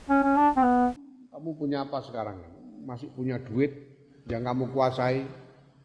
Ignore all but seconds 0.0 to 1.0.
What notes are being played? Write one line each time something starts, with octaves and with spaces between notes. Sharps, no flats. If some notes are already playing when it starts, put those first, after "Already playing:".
C#4
C#4
D4
C4
B3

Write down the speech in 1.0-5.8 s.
Kamu punya apa sekarang ini masih punya duit yang kamu kuasai,